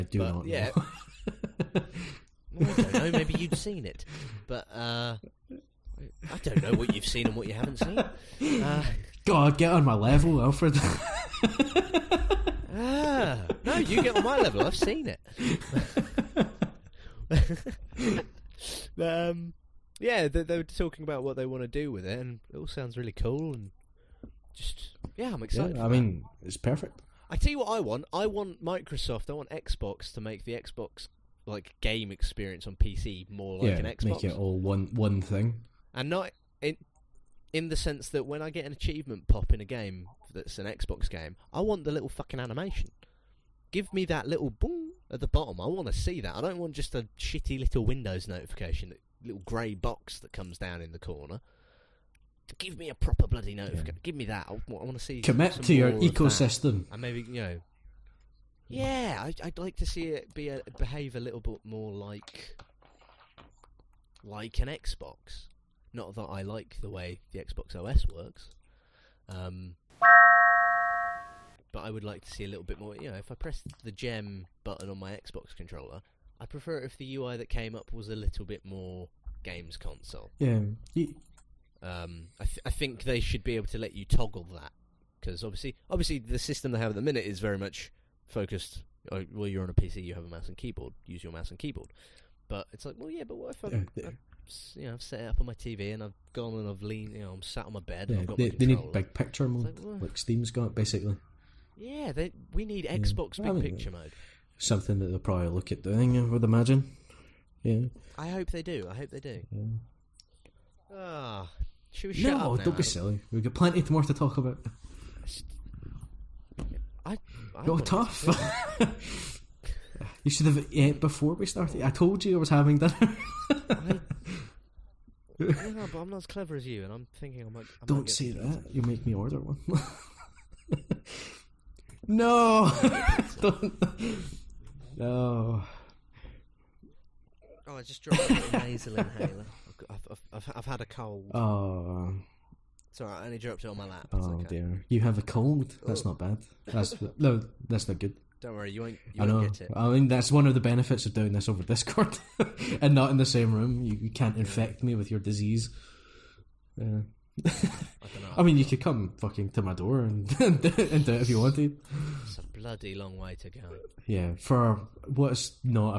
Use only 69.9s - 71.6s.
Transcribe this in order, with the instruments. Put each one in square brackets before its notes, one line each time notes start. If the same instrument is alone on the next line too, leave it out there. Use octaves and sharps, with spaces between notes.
[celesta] F5 C#6 E6 G6 G#6 A#6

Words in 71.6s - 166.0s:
but I would like to see a little bit more. You know, if I press the gem button on my Xbox controller, I prefer it if the UI that came up was a little bit more games console. Yeah, Um, I, th- I think they should be able to let you toggle that because obviously, obviously, the system they have at the minute is very much focused. oh, Well, you're on a PC, you have a mouse and keyboard. Use your mouse and keyboard. But it's like, well, yeah, but what if I, Yeah, I you know, I've set it up on my TV and I've gone and I've leaned, you know, I'm sat on my bed and Yeah, I've got they, my they need big picture mode, like, like Steam's got, basically. Yeah, they, we need Xbox I Big mean- Picture mode. Something that they'll probably look at doing, I would imagine. Yeah. I hope they do. I hope they do. Ah, should we shut No, don't be silly. We've got plenty more to talk about. I, I to tough. you should have ate before we started. I told you I was having dinner. I, yeah, but I'm not as clever as you, and I'm thinking I might. I Don't say that. You make me order one. no. No. Oh, I just dropped a nasal inhaler. I've, I've, I've, I've, had a cold. Oh. Alright, I only dropped it on my lap. Oh okay. dear. You have a cold. That's oh. not bad. That's no. That's not good. Don't worry, you won't, you I won't know. get it. I mean, that's one of the benefits of doing this over Discord and not in the same room. You, you can't infect me with your disease. Yeah. I don't know. I mean, you could come fucking to my door and, and do it if you wanted. it's a bloody long way to go. Yeah, for what's not a